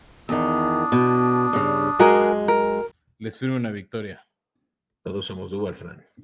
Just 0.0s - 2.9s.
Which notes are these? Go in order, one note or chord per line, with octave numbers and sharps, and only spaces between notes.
E2 D#3 D4 D#6
B2
G2 C#3
F#2 G#3 F#4 G#4 A#4
A#4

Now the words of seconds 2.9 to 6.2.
les firme una victoria. Todos somos Duval, Fran.